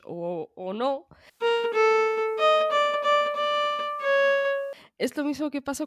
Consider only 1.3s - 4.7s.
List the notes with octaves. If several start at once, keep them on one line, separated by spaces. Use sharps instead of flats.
A#4
A4
D#5
D5
D5
D5
C#5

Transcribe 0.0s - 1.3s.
o, o no,